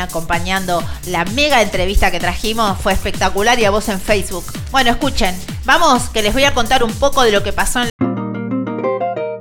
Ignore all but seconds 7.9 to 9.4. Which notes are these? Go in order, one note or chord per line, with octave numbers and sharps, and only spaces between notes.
A#2 G3 C4 F4
A#3 D#4
A#3
C4
A#3 D#4
A#4
G4 C5
C5 F5
A#4 D#5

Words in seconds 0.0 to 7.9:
acompañando la mega entrevista que trajimos. Fue espectacular y a vos en Facebook. Bueno, escuchen, vamos, que les voy a contar un poco de lo que pasó en